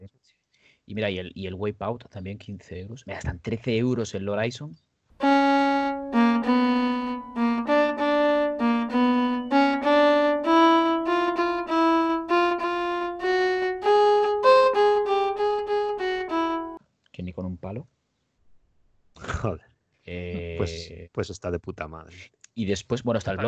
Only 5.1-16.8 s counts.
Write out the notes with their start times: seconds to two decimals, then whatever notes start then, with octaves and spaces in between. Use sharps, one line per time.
5.22 C#4
6.14 A#3
6.45 B3
7.37 A#3
7.68 D4
7.99 D4
8.60 A#3
8.91 B3
9.52 C#4
9.83 D4
10.45 E4
11.07 F4
11.37 F4
11.68 E4
12.30 F4
12.60 F4
13.21 F#4
13.83 G#4
14.45 C5
14.75 G#4
15.07 G4
15.38 G#4
15.68 G#4
15.99 F#4
16.30 E4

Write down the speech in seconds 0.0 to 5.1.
sí. Y mira, y el, y el Wipeout también 15 euros. Mira, están 13 euros el Horizon,